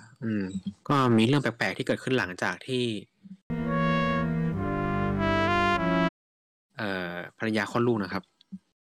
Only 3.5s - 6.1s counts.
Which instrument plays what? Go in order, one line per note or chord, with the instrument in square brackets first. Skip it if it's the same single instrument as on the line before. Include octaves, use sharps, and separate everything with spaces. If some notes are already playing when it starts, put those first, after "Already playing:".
Already playing: [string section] E2 E3 A#3
[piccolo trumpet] C#5
[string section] G1 G2 D3 G3 [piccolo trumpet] F4
[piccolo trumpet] E4
F4
[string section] F3 C#4 [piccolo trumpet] E4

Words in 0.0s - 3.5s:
อืมก็มีเรื่องแปลกๆที่เกิดขึ้นหลังจากที่